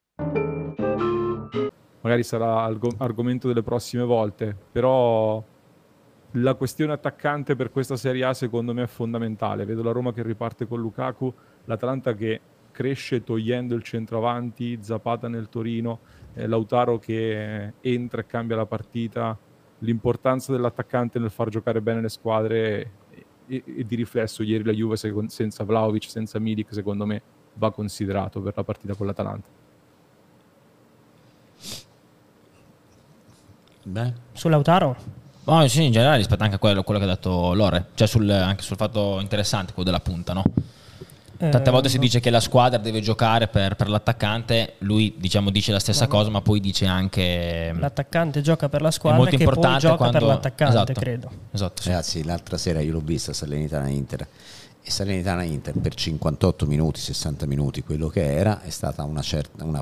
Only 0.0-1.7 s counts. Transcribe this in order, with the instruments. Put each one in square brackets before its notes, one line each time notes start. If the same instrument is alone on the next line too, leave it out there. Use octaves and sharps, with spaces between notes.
[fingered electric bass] E2 D#3 C#4 [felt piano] D4
[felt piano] G#3 A4 D7
[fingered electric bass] C#2 G#2 A3 [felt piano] D#4 G4 [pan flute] C5
[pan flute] F4 [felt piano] D6 E6
[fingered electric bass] A#2 B3 C4 [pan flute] G#4